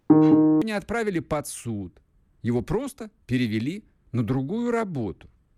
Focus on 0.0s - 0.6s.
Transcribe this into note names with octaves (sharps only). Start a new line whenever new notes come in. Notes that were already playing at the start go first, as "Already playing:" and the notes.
D#3
D#3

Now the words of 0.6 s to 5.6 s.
не отправили под суд, его просто перевели на другую работу.